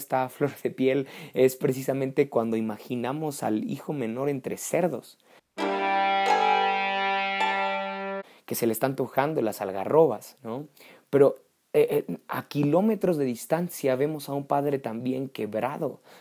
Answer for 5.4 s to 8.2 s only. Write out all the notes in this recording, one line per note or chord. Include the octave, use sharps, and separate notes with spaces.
G3 A#3 D4 E4
B3 A4 G#5
A5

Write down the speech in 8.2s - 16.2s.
que se le están antojando las algarrobas, ¿no? Pero eh, eh, a kilómetros de distancia vemos a un padre también quebrado,